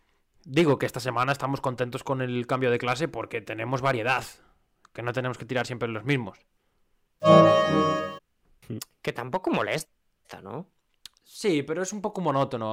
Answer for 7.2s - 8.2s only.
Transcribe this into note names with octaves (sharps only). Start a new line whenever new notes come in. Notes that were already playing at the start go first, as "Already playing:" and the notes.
A2 E3 G3 C#5 D#5
C#5 D#5
F#2 D#3 G3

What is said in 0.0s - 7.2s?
Digo que esta semana estamos contentos con el cambio de clase porque tenemos variedad. Que no tenemos que tirar siempre los mismos.